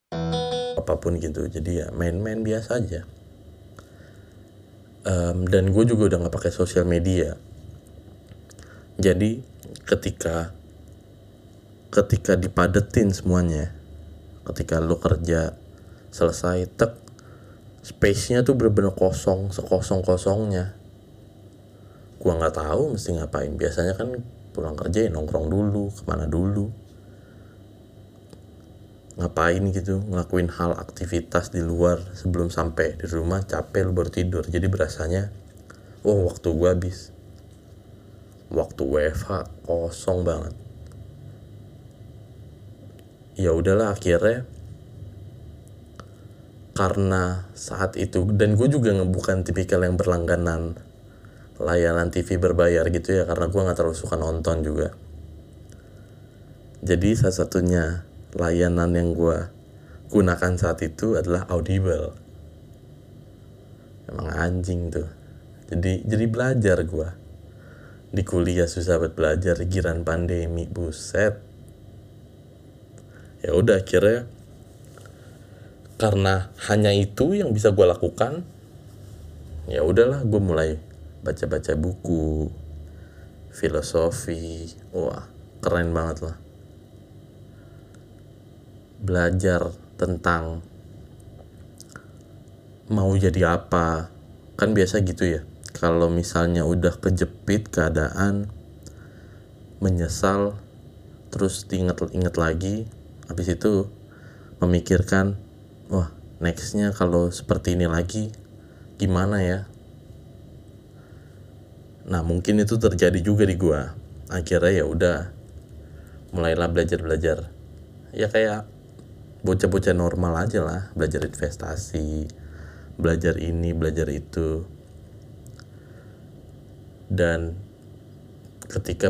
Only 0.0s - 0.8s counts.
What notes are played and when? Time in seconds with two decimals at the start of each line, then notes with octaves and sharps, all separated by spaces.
0.12 E2
0.32 B3
0.51 B3